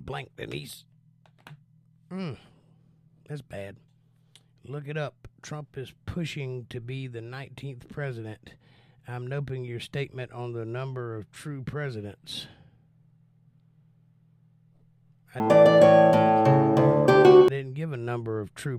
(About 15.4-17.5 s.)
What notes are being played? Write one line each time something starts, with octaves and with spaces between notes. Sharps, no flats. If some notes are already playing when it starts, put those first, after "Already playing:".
Already playing: A2
E3 D5
D5
A2 C#5
A2
C#3
D2
D2 G4
F#4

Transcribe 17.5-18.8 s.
didn't give a number of true